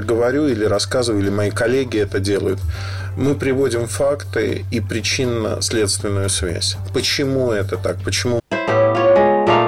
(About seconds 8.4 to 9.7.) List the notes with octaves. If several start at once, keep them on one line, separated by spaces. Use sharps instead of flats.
E4 C5
A2 B3 G4
F4 C#5
G#3
A#2 A3 D#4 F5